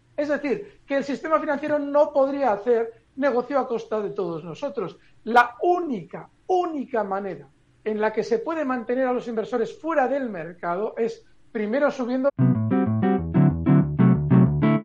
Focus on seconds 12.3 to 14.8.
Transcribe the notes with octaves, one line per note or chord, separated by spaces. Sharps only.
C3 F#3 B3
A2
G3 C4 F#4
A2
G3 C4 F#4
E2
D3 F#3 C4 E4
E2
D3 F#3 C4 E4
D2
C3 F#3 A3
D2
C3 F#3 A3
D2
D3 A3 E4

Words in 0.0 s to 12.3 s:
Es decir, que el sistema financiero no podría hacer negocio a costa de todos nosotros. La única, única manera en la que se puede mantener a los inversores fuera del mercado es primero subiendo